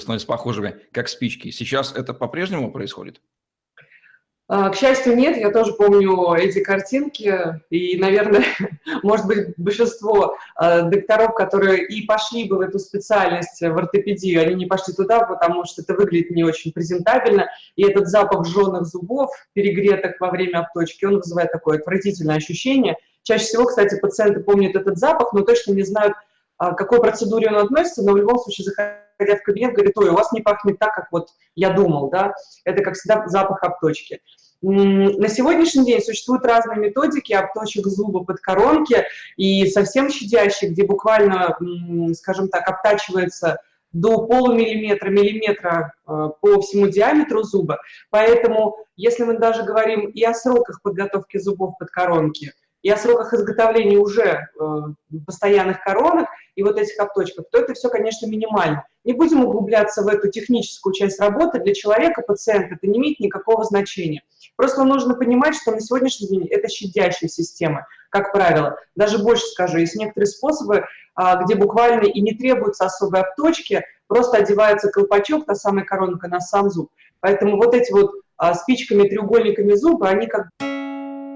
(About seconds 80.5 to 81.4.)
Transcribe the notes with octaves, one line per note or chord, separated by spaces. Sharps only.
C#4 E5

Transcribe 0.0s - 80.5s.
становились похожими, как спички. Сейчас это по-прежнему происходит? А, к счастью, нет, я тоже помню эти картинки, и, наверное, может быть, большинство а, докторов, которые и пошли бы в эту специальность, в ортопедию, они не пошли туда, потому что это выглядит не очень презентабельно, и этот запах жженых зубов, перегретых во время обточки, он вызывает такое отвратительное ощущение. Чаще всего, кстати, пациенты помнят этот запах, но точно не знают, а, к какой процедуре он относится, но в любом случае, заходя в кабинет, говорит, ой, у вас не пахнет так, как вот я думал, да, это, как всегда, запах обточки. На сегодняшний день существуют разные методики обточек зуба под коронки и совсем щадящие, где буквально, скажем так, обтачивается до полумиллиметра, миллиметра э, по всему диаметру зуба. Поэтому, если мы даже говорим и о сроках подготовки зубов под коронки, и о сроках изготовления уже э, постоянных коронок и вот этих обточков, то это все, конечно, минимально. Не будем углубляться в эту техническую часть работы. Для человека, пациента, это не имеет никакого значения. Просто нужно понимать, что на сегодняшний день это щадящая система, как правило. Даже больше скажу, есть некоторые способы, а, где буквально и не требуются особой обточки, просто одевается колпачок, та самая коронка на сам зуб. Поэтому вот эти вот а, спичками, треугольниками зуба, они как